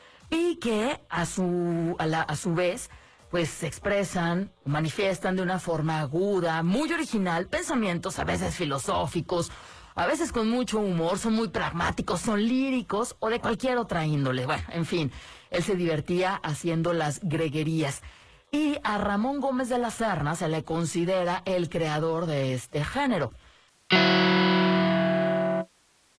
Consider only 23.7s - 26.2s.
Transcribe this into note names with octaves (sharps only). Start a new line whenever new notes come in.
F#3 E4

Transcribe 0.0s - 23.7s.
y que a su, a, la, a su vez pues se expresan, manifiestan de una forma aguda, muy original, pensamientos a veces filosóficos, a veces con mucho humor, son muy pragmáticos, son líricos o de cualquier otra índole. Bueno, en fin, él se divertía haciendo las greguerías. Y a Ramón Gómez de la Serna se le considera el creador de este género.